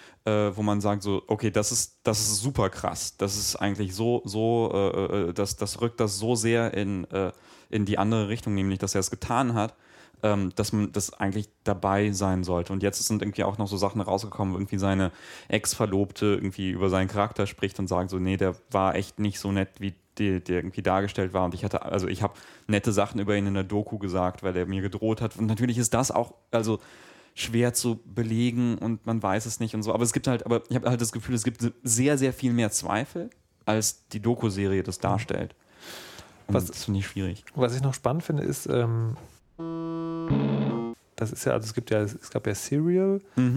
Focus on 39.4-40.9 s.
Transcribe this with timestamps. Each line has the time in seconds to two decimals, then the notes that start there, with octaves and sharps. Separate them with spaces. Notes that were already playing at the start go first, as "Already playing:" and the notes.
39.59 E3
40.30 C#2 C#3 G#3 A3
40.69 A#2